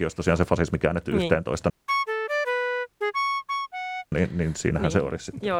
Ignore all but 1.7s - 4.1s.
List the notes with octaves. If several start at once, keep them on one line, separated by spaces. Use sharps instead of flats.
C#6
A4
D5
B4
G#4
C#6
C#6
F#5